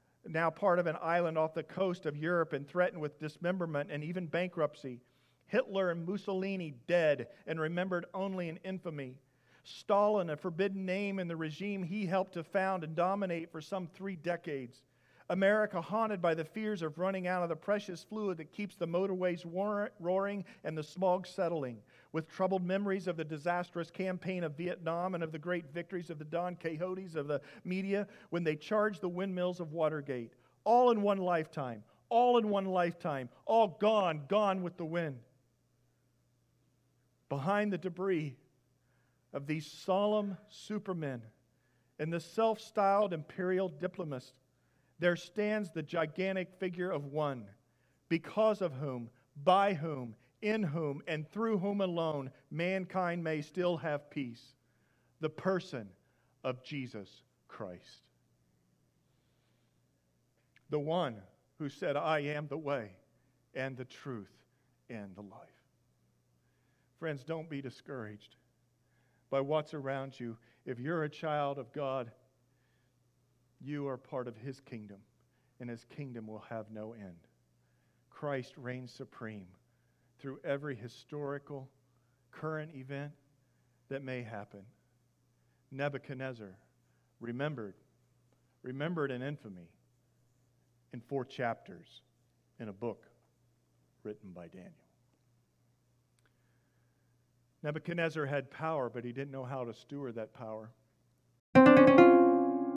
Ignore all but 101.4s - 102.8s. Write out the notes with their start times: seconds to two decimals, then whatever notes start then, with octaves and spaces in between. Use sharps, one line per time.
101.55 C4
101.66 D4
101.77 C#4
101.87 C#4
101.98 F4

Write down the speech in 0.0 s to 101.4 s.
now part of an island off the coast of Europe and threatened with dismemberment and even bankruptcy. Hitler and Mussolini dead and remembered only in infamy. Stalin, a forbidden name in the regime he helped to found and dominate for some three decades. America haunted by the fears of running out of the precious fluid that keeps the motorways roaring and the smog settling, with troubled memories of the disastrous campaign of Vietnam and of the great victories of the Don Quixotes of the media when they charged the windmills of Watergate. All in one lifetime, all in one lifetime, all gone, gone with the wind. Behind the debris of these solemn supermen and the self styled imperial diplomats there stands the gigantic figure of one, because of whom, by whom, in whom, and through whom alone mankind may still have peace the person of Jesus Christ. The one who said, I am the way and the truth and the life. Friends, don't be discouraged by what's around you. If you're a child of God, you are part of his kingdom, and his kingdom will have no end. Christ reigns supreme through every historical, current event that may happen. Nebuchadnezzar, remembered, remembered in infamy in four chapters in a book written by Daniel. Nebuchadnezzar had power, but he didn't know how to steward that power.